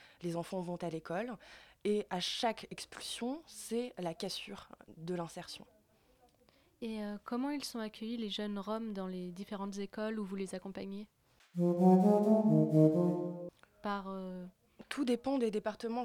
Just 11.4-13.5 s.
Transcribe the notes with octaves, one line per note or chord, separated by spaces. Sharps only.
F3
F#3
G#3
A3
D#3
D#3
F3